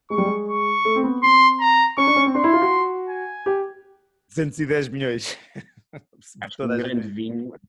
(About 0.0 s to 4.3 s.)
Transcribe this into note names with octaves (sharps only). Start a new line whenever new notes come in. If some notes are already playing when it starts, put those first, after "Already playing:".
G#3 C#6
G3
G#3
C#6
A3
C4
B3
C4 C6
A#5
C#4 C#6
D4
C#4
C4
D4 C6
E4
F4
F#4
G#5
G4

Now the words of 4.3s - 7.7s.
210 milhões. Acho que um gente- grande vinho,